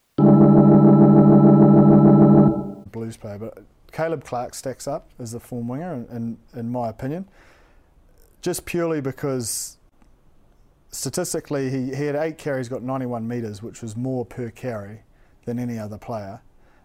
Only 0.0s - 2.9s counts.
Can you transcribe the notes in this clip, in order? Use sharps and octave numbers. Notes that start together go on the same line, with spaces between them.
D3 G3 G#3 E4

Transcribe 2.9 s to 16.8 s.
a Blues player, but Caleb Clarke stacks up as the form winger, in, in, in my opinion, just purely because statistically he, he had eight carries, got 91 metres, which was more per carry than any other player.